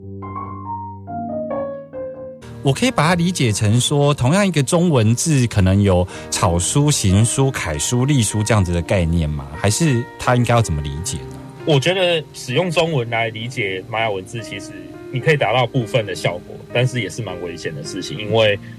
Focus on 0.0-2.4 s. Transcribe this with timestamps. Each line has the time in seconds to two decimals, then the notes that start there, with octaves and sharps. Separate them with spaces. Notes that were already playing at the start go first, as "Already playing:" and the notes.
Already playing: G2 G3
0.22 C6
0.36 C#6
0.44 C6
0.65 A#5
1.07 D#3 A#3 C#4 F5
1.29 D#5
1.50 C#5
1.93 C5
2.14 C5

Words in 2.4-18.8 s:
我可以把它理解成说，同样一个中文字，可能有草书、行书、楷书、隶书这样子的概念吗？还是它应该要怎么理解呢？我觉得使用中文来理解玛雅文字，其实你可以达到部分的效果，但是也是蛮危险的事情，因为